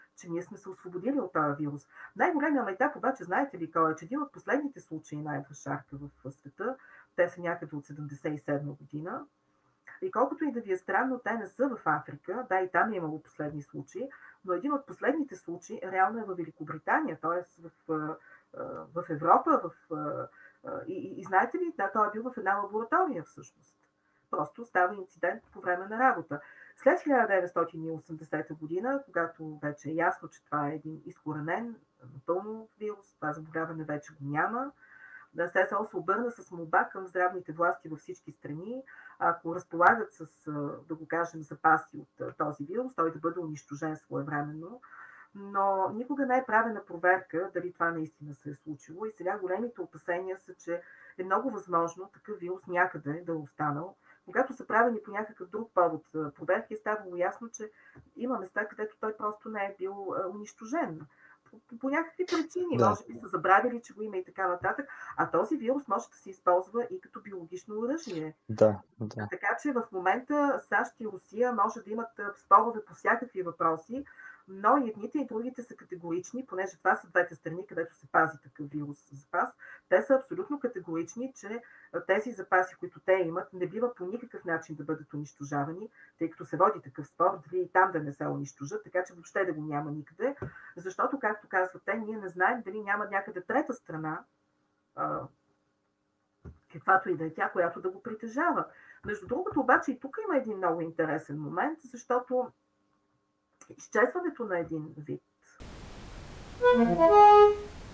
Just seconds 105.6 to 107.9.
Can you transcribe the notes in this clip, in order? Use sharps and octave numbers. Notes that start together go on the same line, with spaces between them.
B4
A#3
F3
E4
G#4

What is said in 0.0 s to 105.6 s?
че ние сме се освободили от този вирус. Най-големият майтап обаче, знаете ли кой е, че един от последните случаи на едра шарка в света, те са някъде от 77 година, и колкото и да ви е странно, те не са в Африка, да, и там е имало последни случаи, но един от последните случаи реално е в Великобритания, т.е. В, в Европа, в и, и, и знаете ли, да, той е бил в една лаборатория всъщност. Просто става инцидент по време на работа. След 1980 година, когато вече е ясно, че това е един изкоренен напълно вирус, това заболяване вече го няма, да се обърна с молба към здравните власти във всички страни, ако разполагат с, да го кажем, запаси от този вирус, той да бъде унищожен своевременно, но никога не е правена проверка дали това наистина се е случило. И сега големите опасения са, че е много възможно такъв вирус някъде да е останал. Когато са правени по някакъв друг повод проверки, е ставало ясно, че има места, където той просто не е бил унищожен по, по някакви причини. Да. Може би са забравили, че го има и така нататък. А този вирус може да се използва и като биологично оръжие. Да, да. Така че в момента САЩ и Русия може да имат спорове по всякакви въпроси, но и едните и другите са категорични, понеже това са двете страни, където се пази такъв вирус запас. Те са абсолютно категорични, че тези запаси, които те имат, не бива по никакъв начин да бъдат унищожавани, тъй като се води такъв спор, дали и там да не се унищожат, така че въобще да го няма никъде. Защото, както казват те, ние не знаем дали няма някъде трета страна, каквато и да е тя, която да го притежава. Между другото, обаче и тук има един много интересен момент, защото изчезването на един вид,